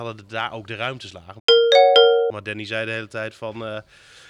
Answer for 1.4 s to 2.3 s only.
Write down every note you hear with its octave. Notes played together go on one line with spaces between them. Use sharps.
A#4
C#5 F#5
A#4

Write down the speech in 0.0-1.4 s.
hadden dat daar ook de ruimtes lagen.